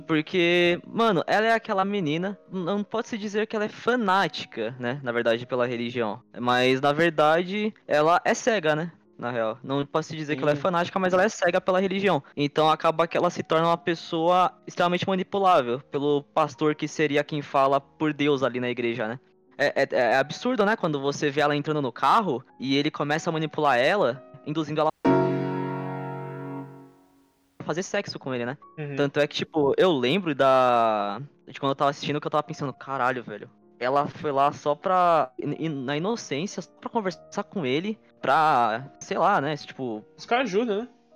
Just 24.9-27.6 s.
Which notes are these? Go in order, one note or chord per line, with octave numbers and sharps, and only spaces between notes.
C#3 F#3 C#4 E4 F#4 A#4